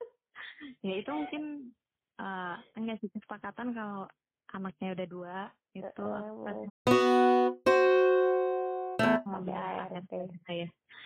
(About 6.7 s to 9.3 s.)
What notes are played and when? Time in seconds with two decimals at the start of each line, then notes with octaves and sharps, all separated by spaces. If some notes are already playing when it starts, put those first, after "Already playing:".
6.87 B3 F#4
7.66 F#4 C5
8.99 E2 A3